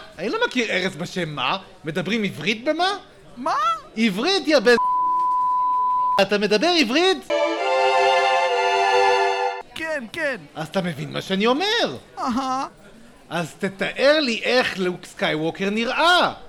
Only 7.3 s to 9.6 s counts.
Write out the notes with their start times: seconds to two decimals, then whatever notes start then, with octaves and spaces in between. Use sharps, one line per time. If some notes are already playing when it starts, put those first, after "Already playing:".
Already playing: E4 A4 D5
7.61 G4 C5 F5 A5
8.52 G4 B4 F5 A5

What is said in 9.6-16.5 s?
כן, כן. אז אתה מבין מה שאני אומר. אהה. אז תתאר לי איך לוק סקייווקר נראה.